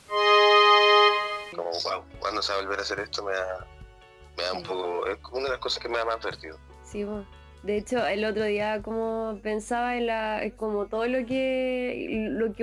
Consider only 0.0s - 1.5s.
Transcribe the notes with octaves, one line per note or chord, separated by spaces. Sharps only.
G#4 D#5 C6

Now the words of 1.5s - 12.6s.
como, wow, ¿cuándo se va a volver a hacer esto? Me da, me da un poco, es como una de las cosas que me da más vertido. Sí, po. de hecho, el otro día como pensaba en la, como todo lo que, lo que